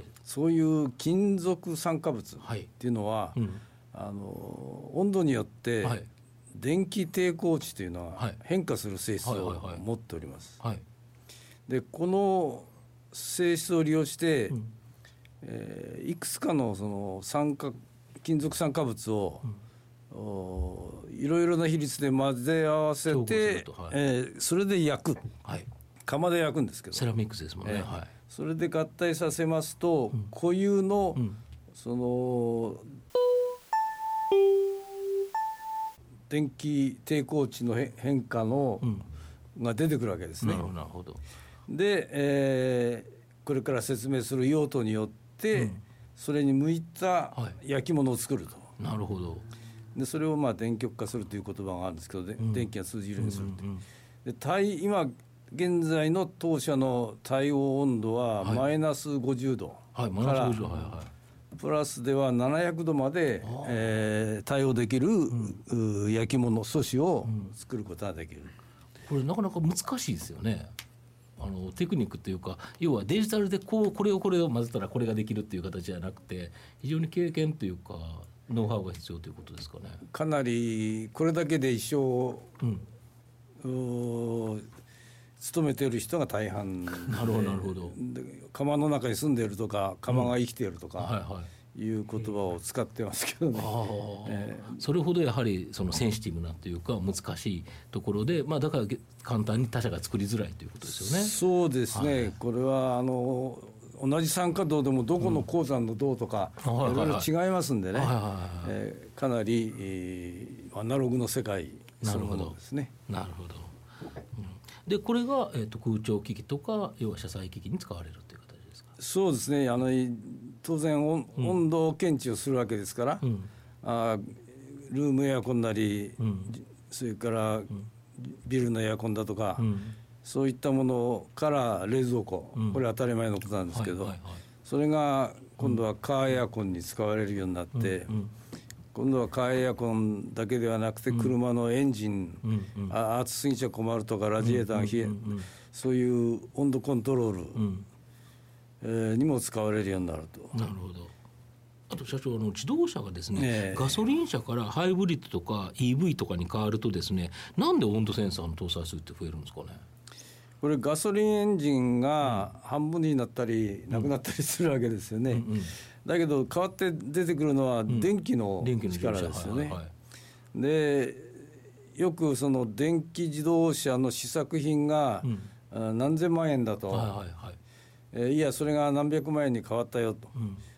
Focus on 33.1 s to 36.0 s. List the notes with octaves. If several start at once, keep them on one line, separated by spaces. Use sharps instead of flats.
B4
A5
G4
A5